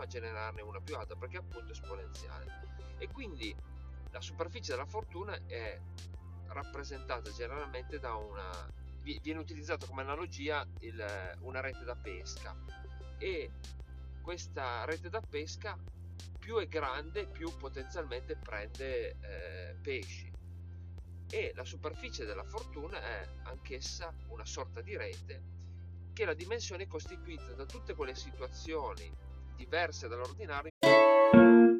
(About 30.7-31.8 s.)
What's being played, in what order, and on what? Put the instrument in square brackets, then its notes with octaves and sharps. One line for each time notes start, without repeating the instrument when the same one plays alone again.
[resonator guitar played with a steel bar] E4 A4 [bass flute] C#5
[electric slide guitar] A#3 [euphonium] F4